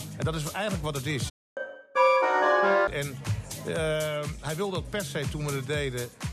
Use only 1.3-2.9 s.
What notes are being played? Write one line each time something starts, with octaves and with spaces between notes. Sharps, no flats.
C#5
C5 C#5 B5 D6
D4 D#4 F#4 A#4
G#3 F4 D5 G#5
G3 F4 C#5 D5 F5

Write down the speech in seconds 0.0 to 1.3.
En dat is eigenlijk wat het is.